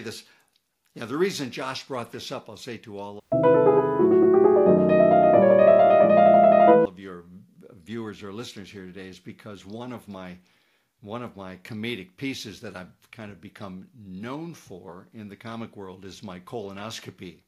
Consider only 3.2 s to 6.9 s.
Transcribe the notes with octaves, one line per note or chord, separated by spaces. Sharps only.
E2 C3 D#3 E5
B4
A4
G#4
G#4
A2 F#3 A3 F#4
F#4
F#4
G4
G#4
D5
F#2 D#3 F#3 A3 D#5
D#5
D#5
E5
F5
D#5
A#2 G3 D5
C#5
D5
D#5
E5
F5
D#5
A#2 F3 G#3 D5
D#5
F5
E5
F5
E5
D#5
F5
E3 A3 B4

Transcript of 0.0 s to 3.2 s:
this yeah, the reason Josh brought this up, I'll say to all